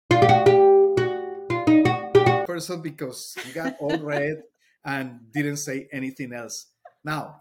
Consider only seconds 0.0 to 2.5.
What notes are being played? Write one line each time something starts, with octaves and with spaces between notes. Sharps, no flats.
F4
G4
F#4
G4
F#4
F4
D#4
F#4
G4
F#4